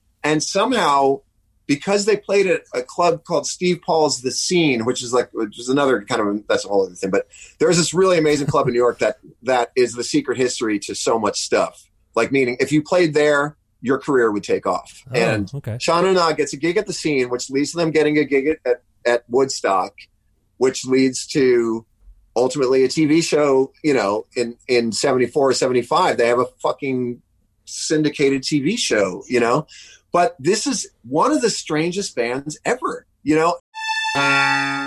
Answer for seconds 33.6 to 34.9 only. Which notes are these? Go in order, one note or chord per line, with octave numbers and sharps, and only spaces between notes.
A5
C#3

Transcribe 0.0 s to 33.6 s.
And somehow, because they played at a club called Steve Paul's The Scene, which is like which is another kind of that's a whole other thing. But there's this really amazing club in New York that that is the secret history to so much stuff. Like meaning, if you played there, your career would take off. Oh, and okay. Sean Na gets a gig at the scene, which leads to them getting a gig at, at, at Woodstock, which leads to ultimately a TV show, you know, in, in 74 or 75. They have a fucking syndicated TV show, you know? But this is one of the strangest bands ever, you know?